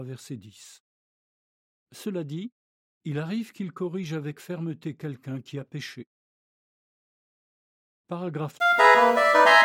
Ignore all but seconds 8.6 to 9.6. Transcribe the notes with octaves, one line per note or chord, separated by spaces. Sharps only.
F5
G#4 B4 E5 A#5
A#3 B4
D5 E5
D#4 B4 D5
E5 G#5 A#5 C6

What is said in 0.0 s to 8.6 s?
verset 10. Cela dit, il arrive qu'il corrige avec fermeté quelqu'un qui a péché. Paragraphe